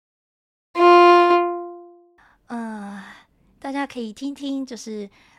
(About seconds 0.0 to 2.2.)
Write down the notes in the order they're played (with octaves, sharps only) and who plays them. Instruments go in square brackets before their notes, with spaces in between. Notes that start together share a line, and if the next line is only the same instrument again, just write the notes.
[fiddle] F4